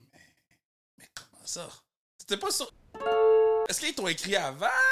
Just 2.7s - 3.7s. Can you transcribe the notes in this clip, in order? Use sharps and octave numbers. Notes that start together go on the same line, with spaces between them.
A4
C#5
F5
A4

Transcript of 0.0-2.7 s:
Mais, mais comment ça? C'était pas sur.